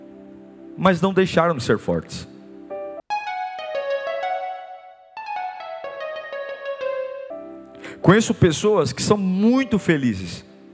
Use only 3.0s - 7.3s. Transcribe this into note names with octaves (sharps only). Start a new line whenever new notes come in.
G#5
F#5
D#5
C#5
C#5
E5
F#5
A5
G#5
F#5
E5
C#5
D#5
D#5
C#5
C#5
C#5
C5